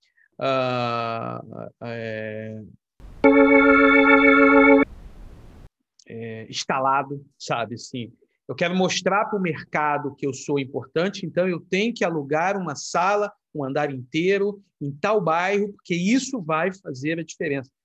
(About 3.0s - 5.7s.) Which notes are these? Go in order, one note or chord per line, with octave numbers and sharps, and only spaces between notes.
C#4 A4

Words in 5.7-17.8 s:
é, instalado, sabe? Assim, eu quero mostrar para o mercado que eu sou importante, então eu tenho que alugar uma sala, um andar inteiro em tal bairro, porque isso vai fazer a diferença.